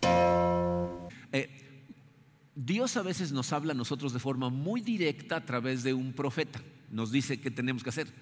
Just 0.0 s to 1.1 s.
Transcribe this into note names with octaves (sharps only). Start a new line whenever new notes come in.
F2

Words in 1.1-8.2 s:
eh, Dios a veces nos habla a nosotros de forma muy directa a través de un profeta. Nos dice qué tenemos que hacer.